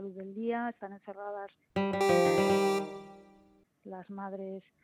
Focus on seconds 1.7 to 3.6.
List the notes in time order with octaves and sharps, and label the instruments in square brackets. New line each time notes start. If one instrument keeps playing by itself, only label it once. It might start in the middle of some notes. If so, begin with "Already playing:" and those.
[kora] G3
G3
[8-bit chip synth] G4
[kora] F3
D#3
G3
G3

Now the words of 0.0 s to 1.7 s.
luz del día, están encerradas